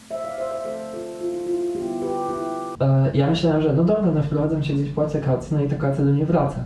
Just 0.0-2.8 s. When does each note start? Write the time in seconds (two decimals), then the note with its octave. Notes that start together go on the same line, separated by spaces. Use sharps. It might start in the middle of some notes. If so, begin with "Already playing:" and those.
Already playing: B2 A3 C4
0.11 C5 E5
0.25 D5 F5
0.38 C5 E5
0.51 C5 E5
0.65 D3 F3 A3 C4 A4 C5
0.93 F4 A4
1.21 F4
1.34 E4
1.47 F4
1.61 F4
1.75 D3 G3 B3 D4 E4 G4
2.02 G4 B4
2.29 E4 G4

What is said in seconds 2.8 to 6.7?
ja myślałem, że no dobra, no wprowadzam się gdzieś, płacę kaucję, no i ta kaucja do mnie wraca.